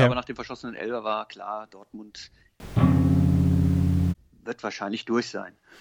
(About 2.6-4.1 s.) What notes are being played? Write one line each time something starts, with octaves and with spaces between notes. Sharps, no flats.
F2 C#3 C4